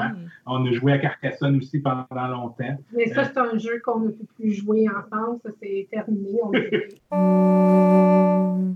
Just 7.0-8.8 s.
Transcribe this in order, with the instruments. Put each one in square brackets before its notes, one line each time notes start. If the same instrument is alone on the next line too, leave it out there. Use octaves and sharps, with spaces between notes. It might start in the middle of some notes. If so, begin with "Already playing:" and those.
[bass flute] F#3 [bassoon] D4